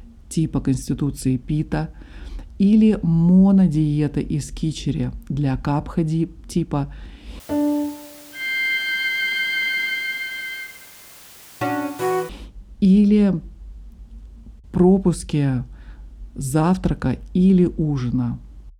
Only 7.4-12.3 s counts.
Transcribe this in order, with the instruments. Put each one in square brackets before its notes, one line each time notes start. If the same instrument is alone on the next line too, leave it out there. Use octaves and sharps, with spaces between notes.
[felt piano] D4
[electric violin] G6 C7
[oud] C#4 D4 F#4
[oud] E3 [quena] F#4